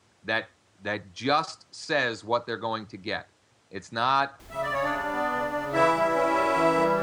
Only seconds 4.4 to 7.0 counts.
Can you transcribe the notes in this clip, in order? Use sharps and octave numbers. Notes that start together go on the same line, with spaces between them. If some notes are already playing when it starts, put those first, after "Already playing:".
C#3 E5
D5
C#3 C#5
D4 D5
G3
B3
C#3
C#3
E3 E4 E5
G3
C#4
F#2
E3
G3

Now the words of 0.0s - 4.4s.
that that just says what they're going to get. It's not.